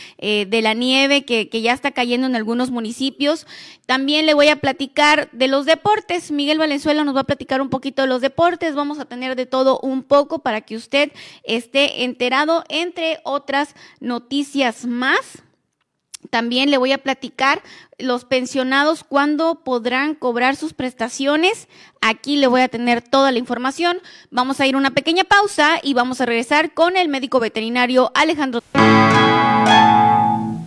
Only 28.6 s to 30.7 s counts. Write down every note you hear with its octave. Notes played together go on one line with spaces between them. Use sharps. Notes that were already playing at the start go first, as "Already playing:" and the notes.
D2 A2 E3 C#4
A1 B2 E3 B4 G#5
F#5 G#5 A5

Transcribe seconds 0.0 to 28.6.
eh, de la nieve que, que ya está cayendo en algunos municipios. También le voy a platicar de los deportes. Miguel Valenzuela nos va a platicar un poquito de los deportes. Vamos a tener de todo un poco para que usted esté enterado, entre otras noticias más. También le voy a platicar los pensionados cuándo podrán cobrar sus prestaciones. Aquí le voy a tener toda la información. Vamos a ir una pequeña pausa y vamos a regresar con el médico veterinario Alejandro